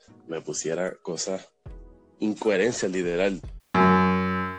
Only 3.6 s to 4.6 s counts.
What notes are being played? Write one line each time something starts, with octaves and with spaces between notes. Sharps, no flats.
F#2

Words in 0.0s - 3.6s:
me pusiera cosas, incoherencias literal.